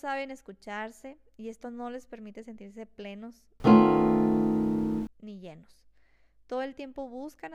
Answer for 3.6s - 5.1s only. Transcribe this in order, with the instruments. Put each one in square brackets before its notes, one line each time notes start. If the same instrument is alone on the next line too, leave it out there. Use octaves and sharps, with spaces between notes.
[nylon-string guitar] D#3 A3 B3 C#4 F4